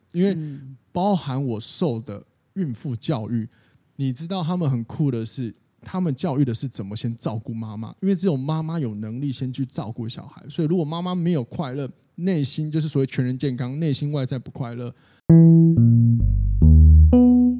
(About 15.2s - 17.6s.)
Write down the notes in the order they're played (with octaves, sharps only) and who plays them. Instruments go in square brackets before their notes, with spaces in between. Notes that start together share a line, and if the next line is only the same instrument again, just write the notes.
[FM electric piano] E3
A#2
G1
D#2
B3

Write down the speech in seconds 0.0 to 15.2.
因为包含我受的孕妇教育，你知道他们很酷的是，他们教育的是怎么先照顾妈妈。因为只有妈妈有能力先去照顾小孩，所以如果妈妈没有快乐，内心就是所谓全人健康，内心外在不快乐，